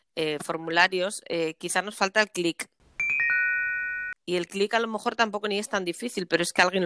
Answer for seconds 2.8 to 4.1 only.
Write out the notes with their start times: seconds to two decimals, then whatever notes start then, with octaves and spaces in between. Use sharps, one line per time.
3.00 D7
3.10 D#7
3.20 A#6
3.30 F#6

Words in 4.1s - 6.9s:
Y el clic a lo mejor tampoco ni es tan difícil, pero es que alguien